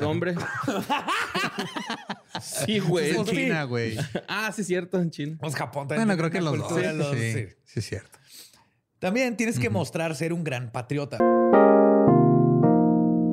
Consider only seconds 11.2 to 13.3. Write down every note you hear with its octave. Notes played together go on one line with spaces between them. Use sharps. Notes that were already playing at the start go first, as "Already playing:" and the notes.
Already playing: A#3 F4 C5
G#3 C#4 G4 A#4 D#5
C3 D#3 A#3 F4
F3 A#3 D#4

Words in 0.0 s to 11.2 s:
hombre. sí, güey. En. China, güey. Ah, sí, cierto, en China. Pues Japón también Bueno, creo que los dos. los- Sí, sí. cierto. También tienes que mostrar ser un gran patriota.